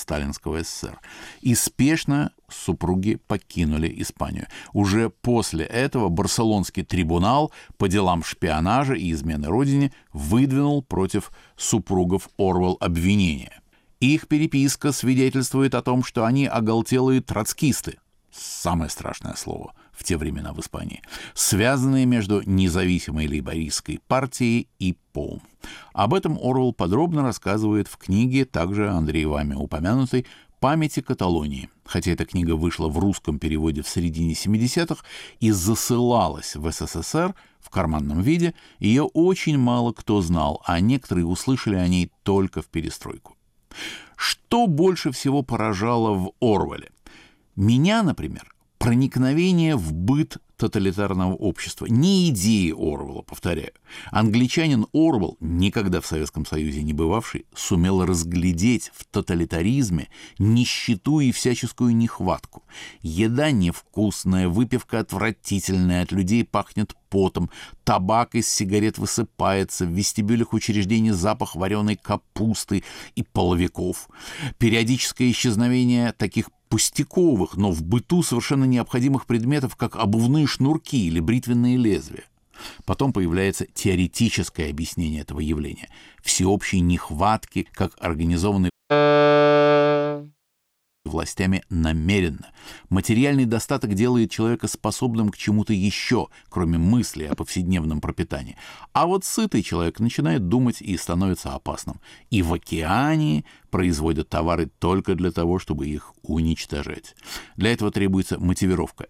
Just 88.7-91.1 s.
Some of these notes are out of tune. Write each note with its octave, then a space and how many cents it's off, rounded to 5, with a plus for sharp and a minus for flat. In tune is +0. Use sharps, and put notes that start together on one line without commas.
D3 +0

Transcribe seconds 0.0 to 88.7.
сталинского СССР. И спешно супруги покинули Испанию. Уже после этого Барселонский трибунал по делам шпионажа и измены родине выдвинул против супругов Орвел обвинения. Их переписка свидетельствует о том, что они оголтелые троцкисты, самое страшное слово в те времена в Испании, связанные между независимой лейбористской партией и ПОМ. Об этом Орвел подробно рассказывает в книге, также Андрей вами упомянутой, «Памяти Каталонии», хотя эта книга вышла в русском переводе в середине 70-х и засылалась в СССР в карманном виде, ее очень мало кто знал, а некоторые услышали о ней только в перестройку. Что больше всего поражало в Орвеле? Меня, например, проникновение в быт тоталитарного общества. Не идеи Орвелла, повторяю. Англичанин Орвелл, никогда в Советском Союзе не бывавший, сумел разглядеть в тоталитаризме нищету и всяческую нехватку. Еда невкусная, выпивка отвратительная, от людей пахнет потом, табак из сигарет высыпается, в вестибюлях учреждений запах вареной капусты и половиков. Периодическое исчезновение таких пустяковых, но в быту совершенно необходимых предметов, как обувные шнурки или бритвенные лезвия. Потом появляется теоретическое объяснение этого явления. Всеобщей нехватки, как организованной